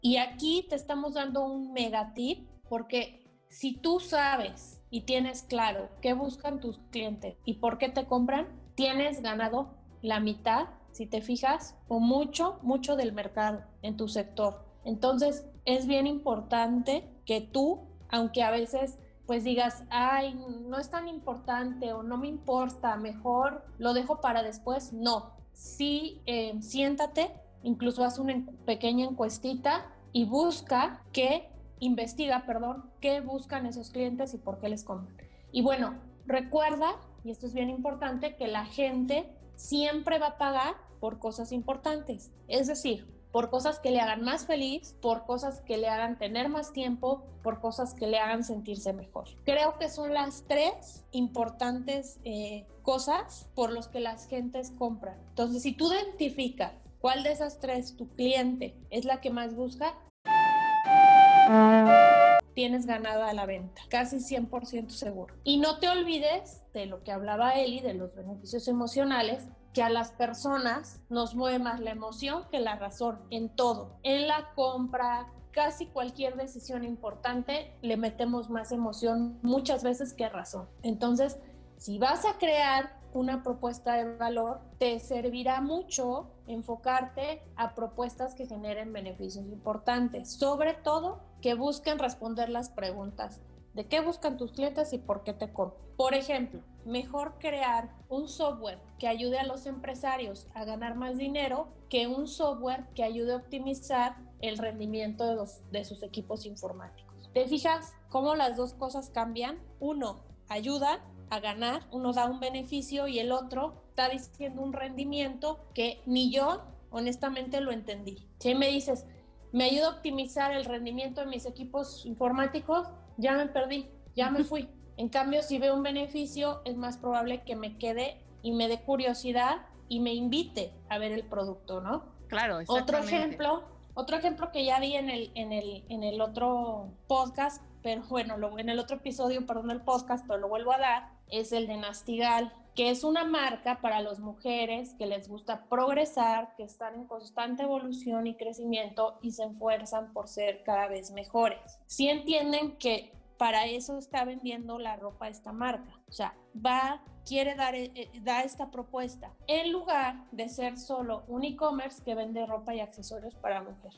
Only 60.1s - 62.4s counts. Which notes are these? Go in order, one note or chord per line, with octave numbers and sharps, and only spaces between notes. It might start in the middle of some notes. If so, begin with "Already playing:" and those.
A5
G5
A3
D5 F5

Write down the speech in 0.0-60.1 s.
Y aquí te estamos dando un mega tip porque si tú sabes y tienes claro qué buscan tus clientes y por qué te compran, tienes ganado la mitad, si te fijas, o mucho, mucho del mercado en tu sector. Entonces, es bien importante que tú, aunque a veces pues digas, ay, no es tan importante o no me importa, mejor lo dejo para después. No, sí eh, siéntate, incluso haz una pequeña encuestita y busca qué, investiga, perdón, qué buscan esos clientes y por qué les compran. Y bueno, recuerda, y esto es bien importante, que la gente siempre va a pagar por cosas importantes. Es decir, por cosas que le hagan más feliz, por cosas que le hagan tener más tiempo, por cosas que le hagan sentirse mejor. Creo que son las tres importantes eh, cosas por las que las gentes compran. Entonces, si tú identificas cuál de esas tres tu cliente es la que más busca,